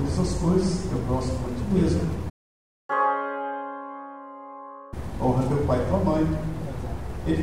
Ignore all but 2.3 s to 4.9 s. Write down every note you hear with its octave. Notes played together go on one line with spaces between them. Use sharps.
C#4 G#4 C5 D#5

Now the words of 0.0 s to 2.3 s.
todas as coisas, teu próximo ti mesmo,